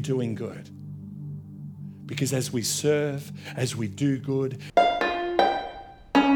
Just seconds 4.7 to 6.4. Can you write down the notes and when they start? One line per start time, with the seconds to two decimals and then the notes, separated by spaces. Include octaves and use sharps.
4.77 F5
5.01 F4
5.39 G5
6.15 C#4